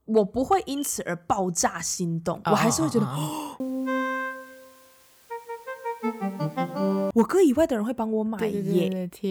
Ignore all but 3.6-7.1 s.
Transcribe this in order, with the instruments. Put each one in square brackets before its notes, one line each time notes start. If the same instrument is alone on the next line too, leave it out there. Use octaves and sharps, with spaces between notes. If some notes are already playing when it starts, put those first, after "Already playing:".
Already playing: [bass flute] C4
[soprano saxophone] C5
A#4
A#4
C5
A#4
[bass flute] A#3 [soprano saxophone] A4
[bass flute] G3 [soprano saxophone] G4
[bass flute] D#3 [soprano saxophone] D4
[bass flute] F3 [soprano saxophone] C4
[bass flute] G3 [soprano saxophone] D4